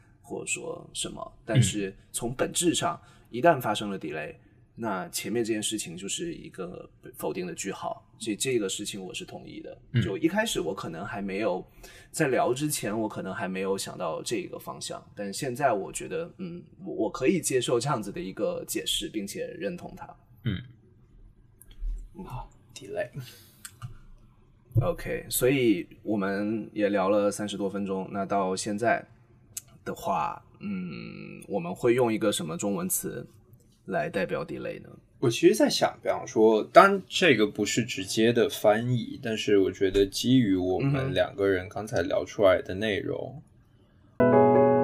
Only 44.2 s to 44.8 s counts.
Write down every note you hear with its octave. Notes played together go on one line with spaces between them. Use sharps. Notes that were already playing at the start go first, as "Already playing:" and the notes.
Already playing: B2 G#3 B4 E5
G#4 C#5
G#4 C#5